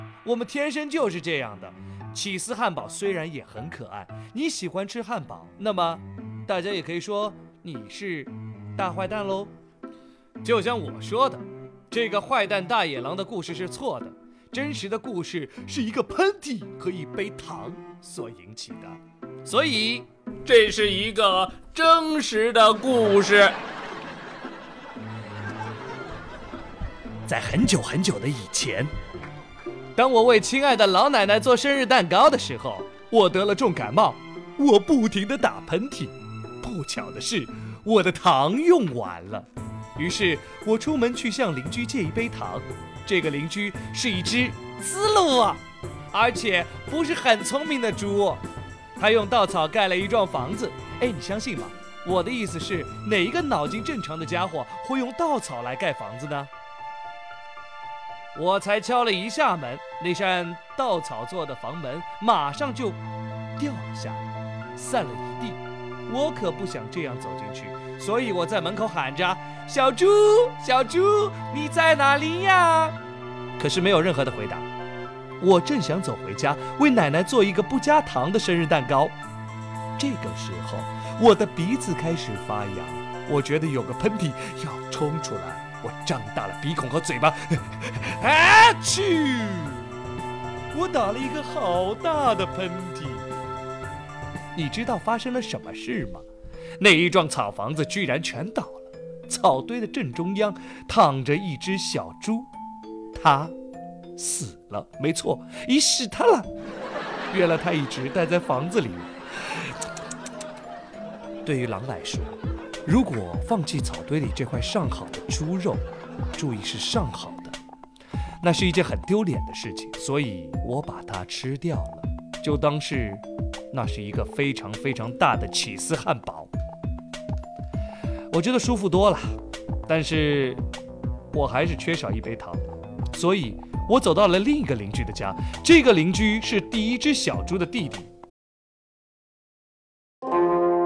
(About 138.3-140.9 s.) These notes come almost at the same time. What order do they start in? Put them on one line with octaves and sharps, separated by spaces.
C4 G#3 F3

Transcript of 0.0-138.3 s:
我们天生就是这样的。起司汉堡虽然也很可爱，你喜欢吃汉堡，那么大家也可以说你是大坏蛋喽。就像我说的，这个坏蛋大野狼的故事是错的，真实的故事是一个喷嚏和一杯糖所引起的，所以这是一个真实的故事。在很久很久的以前。当我为亲爱的老奶奶做生日蛋糕的时候，我得了重感冒，我不停的打喷嚏。不巧的是，我的糖用完了，于是我出门去向邻居借一杯糖。这个邻居是一只思路啊，而且不是很聪明的猪。他用稻草盖了一幢房子。哎，你相信吗？我的意思是，哪一个脑筋正常的家伙会用稻草来盖房子呢？我才敲了一下门，那扇稻草做的房门马上就掉了下来，散了一地。我可不想这样走进去，所以我在门口喊着：“小猪，小猪，你在哪里呀？”可是没有任何的回答。我正想走回家，为奶奶做一个不加糖的生日蛋糕。这个时候，我的鼻子开始发痒，我觉得有个喷嚏要冲出来。我张大了鼻孔和嘴巴，啊 去！我打了一个好大的喷嚏。你知道发生了什么事吗？那一幢草房子居然全倒了，草堆的正中央躺着一只小猪，它死了。没错，已死它了。原来它一直待在房子里。对于狼来说。如果放弃草堆里这块上好的猪肉，注意是上好的，那是一件很丢脸的事情，所以我把它吃掉了，就当是那是一个非常非常大的起司汉堡。我觉得舒服多了，但是我还是缺少一杯糖，所以我走到了另一个邻居的家。这个邻居是第一只小猪的弟弟，